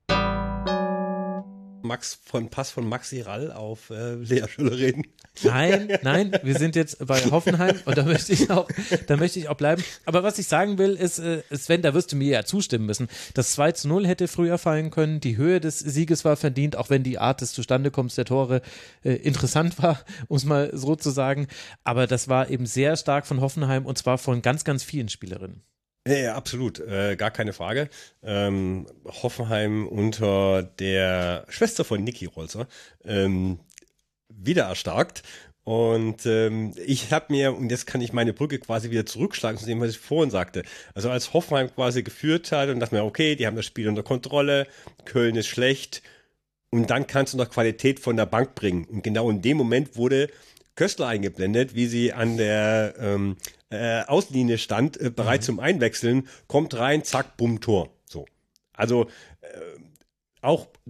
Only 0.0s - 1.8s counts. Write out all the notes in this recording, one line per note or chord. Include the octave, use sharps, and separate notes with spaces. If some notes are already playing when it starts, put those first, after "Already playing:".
A1 G3 B3
F#3 D5 G#5